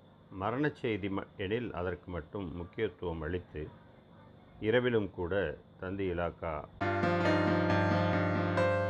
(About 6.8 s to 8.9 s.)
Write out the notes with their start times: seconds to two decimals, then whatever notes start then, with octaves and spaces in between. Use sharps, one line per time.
6.81 G2 F4
7.03 F3
7.20 F4
7.25 G2 D#4
7.47 F3
7.70 G2
7.91 F3
8.13 G2
8.35 F3
8.57 G2 C5